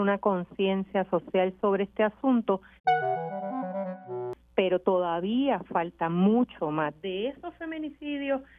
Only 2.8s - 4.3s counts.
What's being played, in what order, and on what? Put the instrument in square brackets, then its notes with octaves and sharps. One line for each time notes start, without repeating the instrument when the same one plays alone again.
[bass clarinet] D#3 [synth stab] F#5
[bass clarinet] C3
E3
G3
G3
C4
F#3
G3
F#3
B2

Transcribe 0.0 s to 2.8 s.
una conciencia social sobre este asunto,